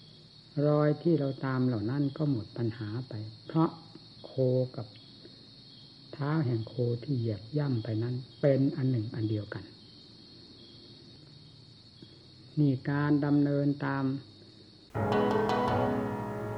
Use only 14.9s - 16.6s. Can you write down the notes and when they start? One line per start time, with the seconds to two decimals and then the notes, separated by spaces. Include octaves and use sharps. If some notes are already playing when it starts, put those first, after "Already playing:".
14.94 B1 A2 E3 G#3 C#4
15.12 B3
15.31 A3
15.49 B3
15.67 B1 A2 E3 G#3 B3 C#4
16.41 A2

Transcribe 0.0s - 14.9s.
รอยที่เราตามเหล่านั้นก็หมดปัญหาไปเพราะโคกับเท้าแห่งโคที่เหยียบย่ำไปนั้น เป็นอันหนึ่งอันเดียวกันนี่การดำเนินตาม